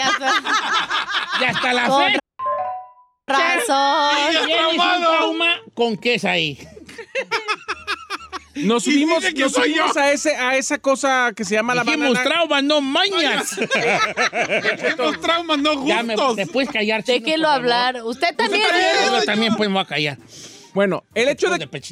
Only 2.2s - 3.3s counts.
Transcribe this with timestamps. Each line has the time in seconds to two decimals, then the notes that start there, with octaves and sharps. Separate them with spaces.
2.39 C6
2.46 D5
2.52 D#5
2.58 F#5
2.65 B5